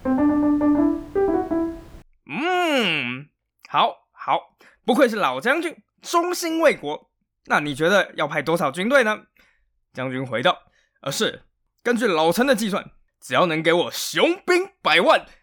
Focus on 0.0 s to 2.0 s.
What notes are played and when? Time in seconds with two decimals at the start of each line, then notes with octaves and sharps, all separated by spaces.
0.05 C4
0.18 D4
0.29 D4
0.43 D4
0.61 D4
0.75 D4
0.78 E4
1.15 G4
1.28 E4
1.34 F#4
1.51 E4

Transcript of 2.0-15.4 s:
嗯，好好，不愧是老将军，忠心为国。那你觉得要派多少军队呢？将军回道：“而是根据老臣的计算，只要能给我雄兵百万，